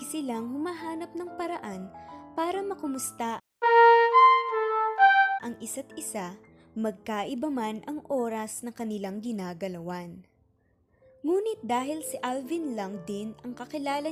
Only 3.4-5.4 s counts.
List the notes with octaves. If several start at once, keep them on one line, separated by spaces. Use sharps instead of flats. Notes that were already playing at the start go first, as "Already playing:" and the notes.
A#4
C6
A4
G5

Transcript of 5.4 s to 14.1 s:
ang isa't isa, magkaiba man ang oras na kanilang ginagalawan. Ngunit dahil si Alvin lang din ang kakilala